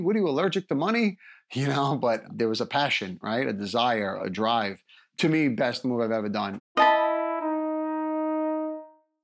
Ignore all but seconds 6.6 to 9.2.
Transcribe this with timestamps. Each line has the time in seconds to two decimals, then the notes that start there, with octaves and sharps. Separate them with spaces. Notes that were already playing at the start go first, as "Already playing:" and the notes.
6.77 E4 D#5 A5 B5
7.41 D#4